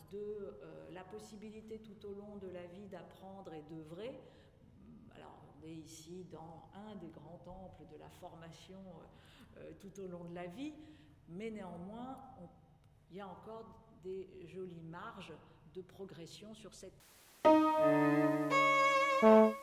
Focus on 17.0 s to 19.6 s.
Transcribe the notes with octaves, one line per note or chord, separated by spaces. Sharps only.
D#4
D3
C#5
A3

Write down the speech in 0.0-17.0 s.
de euh, la possibilité tout au long de la vie d'apprendre et d'œuvrer. Alors on est ici dans un des grands temples de la formation tout au long de la vie, mais néanmoins il y a encore des jolies marges de progression sur cette